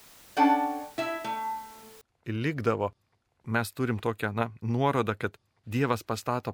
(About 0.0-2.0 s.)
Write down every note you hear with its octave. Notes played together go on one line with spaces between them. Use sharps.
C#4 D4 A4 F#5 G5
E4 E5
A3